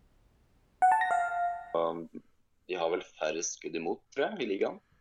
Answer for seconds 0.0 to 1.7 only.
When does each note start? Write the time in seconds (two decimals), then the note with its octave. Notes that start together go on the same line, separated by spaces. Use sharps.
0.82 F#5
0.92 A5
1.01 A#6
1.11 F5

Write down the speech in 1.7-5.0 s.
um, de har vel færre skudd imot, tror jeg, i ligaen.